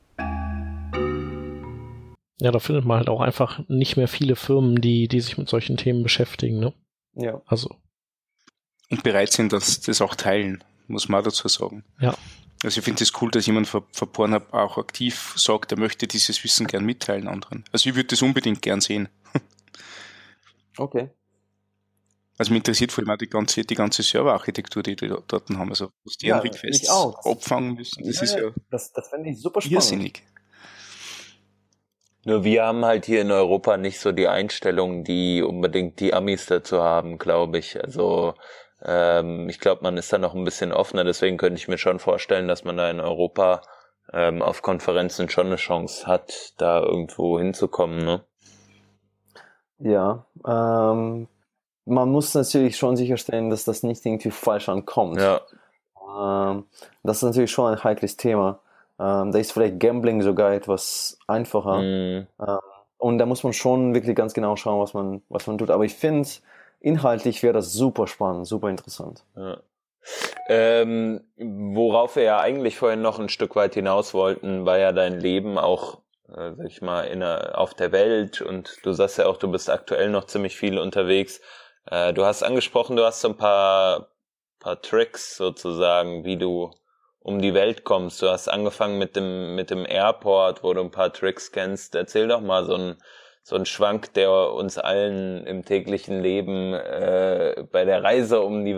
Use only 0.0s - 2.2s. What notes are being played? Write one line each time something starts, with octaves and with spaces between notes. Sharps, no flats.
D#2 G#3 E4 G5 G#5
D3 A3 A#3 D4 F#4 G4
A#2